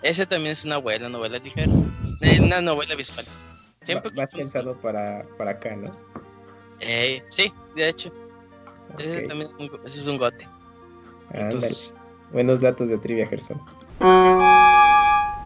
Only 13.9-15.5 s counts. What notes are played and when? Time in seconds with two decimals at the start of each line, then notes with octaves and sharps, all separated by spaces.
14.02 F#3
14.38 G#5 D6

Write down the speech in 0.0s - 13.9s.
Ese también es una novela, novela ligera. Es una novela visual. Siempre Más pensado para, para acá, ¿no? Eh, sí, de hecho. Ese también es un, go- ese es un gote. Entonces, Buenos datos de trivia, Gerson.